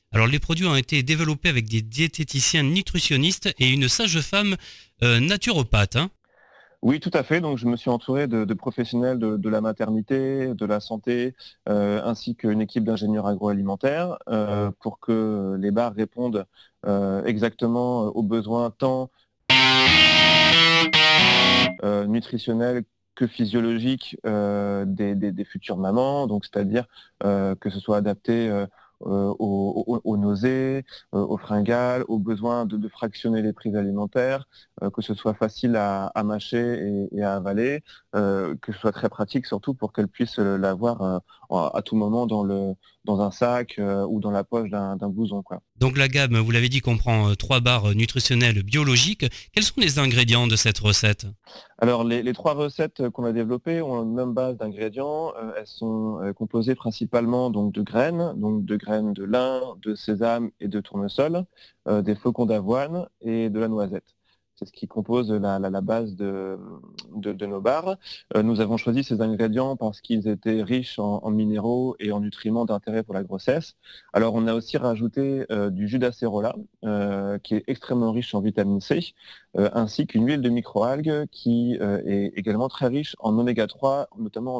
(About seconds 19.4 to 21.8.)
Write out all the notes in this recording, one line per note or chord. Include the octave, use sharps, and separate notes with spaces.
C3
E2 D#4
E3
D#3
F#2 B2